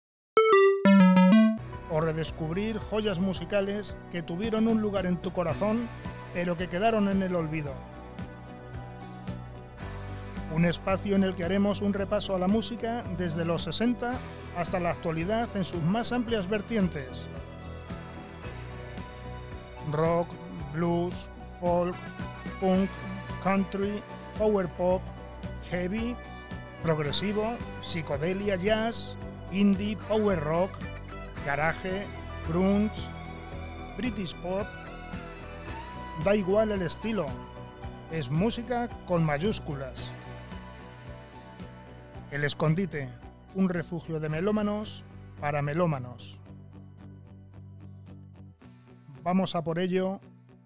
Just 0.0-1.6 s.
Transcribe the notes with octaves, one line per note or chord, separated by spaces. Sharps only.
A4
G4
G3
F#3
F#3
A3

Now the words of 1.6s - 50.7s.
o redescubrir joyas musicales que tuvieron un lugar en tu corazón, pero que quedaron en el olvido. Un espacio en el que haremos un repaso a la música desde los 60 hasta la actualidad en sus más amplias vertientes. Rock, blues, folk, punk, country, power pop, heavy, progresivo, psicodelia, jazz, indie, power rock, garage, grunge, British pop. Da igual el estilo, es música con mayúsculas. El escondite, un refugio de melómanos para melómanos. Vamos a por ello.